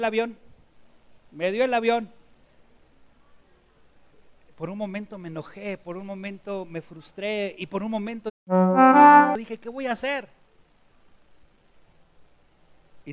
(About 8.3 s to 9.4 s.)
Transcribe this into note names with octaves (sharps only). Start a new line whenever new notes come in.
F#3
C4
D4